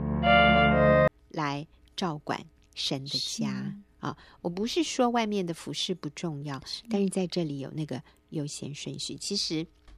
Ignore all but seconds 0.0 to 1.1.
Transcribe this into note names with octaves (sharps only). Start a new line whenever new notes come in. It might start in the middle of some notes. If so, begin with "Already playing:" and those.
Already playing: D2 D3 F3
D5 F5
C5 D#5